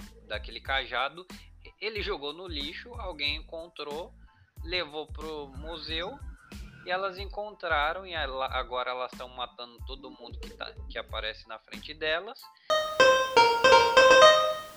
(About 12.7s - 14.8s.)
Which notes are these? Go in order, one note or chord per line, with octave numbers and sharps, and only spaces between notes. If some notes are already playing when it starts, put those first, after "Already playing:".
Already playing: D#5
C5
A#4
C5
A#4
C5
C5
D#5